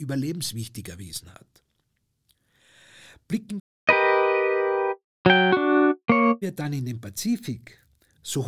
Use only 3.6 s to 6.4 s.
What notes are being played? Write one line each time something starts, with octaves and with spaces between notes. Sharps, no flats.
G4 A#4 B4 D#5
F#3 G5
D4 F#4
A#3 C#5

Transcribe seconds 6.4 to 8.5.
wir dann in den Pazifik, so